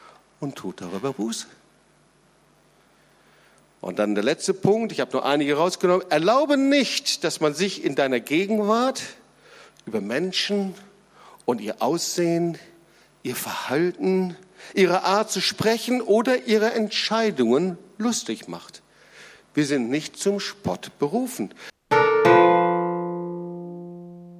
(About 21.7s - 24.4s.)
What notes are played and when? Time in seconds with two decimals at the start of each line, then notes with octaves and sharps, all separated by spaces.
21.91 D4 A4 A#4
22.25 F3 B4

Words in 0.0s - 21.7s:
Und tut darüber Buße. Und dann der letzte Punkt, ich habe nur einige rausgenommen. Erlaube nicht, dass man sich in deiner Gegenwart über Menschen und ihr Aussehen, ihr Verhalten, ihre Art zu sprechen oder ihre Entscheidungen lustig macht. Wir sind nicht zum Spott berufen.